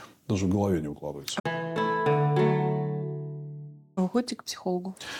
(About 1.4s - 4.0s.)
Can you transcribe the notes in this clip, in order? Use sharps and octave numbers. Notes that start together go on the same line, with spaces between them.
E3
A3 E4
D3
F#3 A3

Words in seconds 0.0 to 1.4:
даже в голове не укладывается.